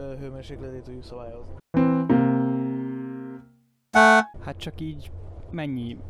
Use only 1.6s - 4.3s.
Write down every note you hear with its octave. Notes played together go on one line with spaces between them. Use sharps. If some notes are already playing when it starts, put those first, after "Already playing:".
E3 C4
C3 A#3
A3 F#5 G#5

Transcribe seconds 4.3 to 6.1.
Hát csak így mennyi?